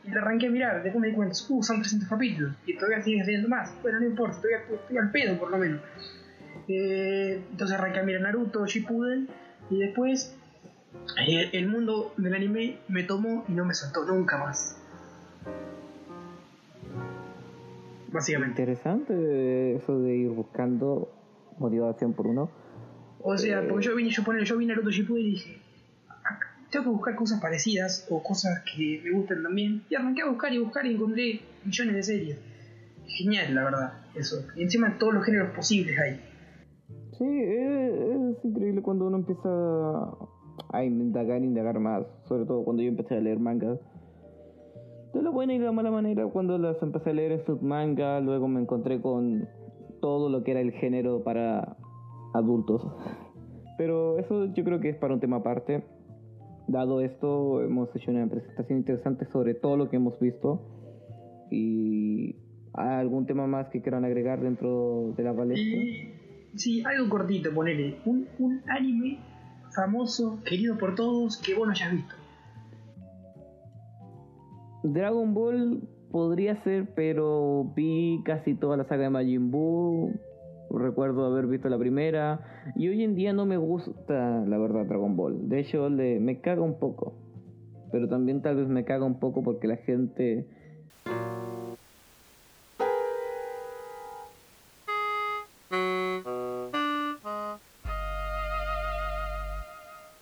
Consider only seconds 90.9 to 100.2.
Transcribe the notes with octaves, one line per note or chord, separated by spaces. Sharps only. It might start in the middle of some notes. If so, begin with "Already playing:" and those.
A#2 F#3 F4
G#4 A#4 B4 G5 G#5
G#4
F#3
B2
D4
G#3
G1 D#5 F5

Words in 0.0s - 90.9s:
Y la arranqué a mirar, después me di cuenta, uh, son 300 capítulos. Y todavía siguen saliendo más. Bueno, no importa, al- estoy al pedo por lo menos. Eh, entonces arranqué a mirar Naruto, Shippuden. Y después eh, el mundo del anime me tomó y no me soltó nunca más. Básicamente. Interesante eso de ir buscando motivación por uno. O sea, porque yo vi, yo, ponele, yo vi Naruto Shippuden y dije, "Ah, tengo que buscar cosas parecidas o cosas que me gusten también. Y arranqué a buscar y buscar y encontré millones de series. Genial, la verdad, eso. Y encima todos los géneros posibles hay. Sí, es, es increíble cuando uno empieza a indagar, indagar más. Sobre todo cuando yo empecé a leer mangas. De la buena y de la mala manera cuando las empecé a leer en su manga, luego me encontré con todo lo que era el género para adultos. Pero eso yo creo que es para un tema aparte. Dado esto, hemos hecho una presentación interesante sobre todo lo que hemos visto. Y ¿hay algún tema más que quieran agregar dentro de la palestra. Sí, algo cortito, ponele. Un, un anime famoso, querido por todos, que vos no hayas visto. Dragon Ball podría ser, pero vi casi toda la saga de Majin Buu. Recuerdo haber visto la primera. Y hoy en día no me gusta, la verdad, Dragon Ball. De hecho, le, me caga un poco. Pero también tal vez me caga un poco porque la gente